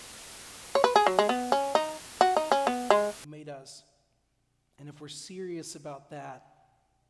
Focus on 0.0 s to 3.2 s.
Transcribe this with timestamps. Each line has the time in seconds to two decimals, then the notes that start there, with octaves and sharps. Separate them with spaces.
0.75 C#5
0.84 B4
0.96 G#4
1.07 F#3
1.19 G#3
1.29 B3
1.52 C#4
1.75 D#4
2.21 F#4
2.36 D#4
2.52 C#4
2.67 B3
2.90 G#3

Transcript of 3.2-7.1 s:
made us. And if we're serious about that,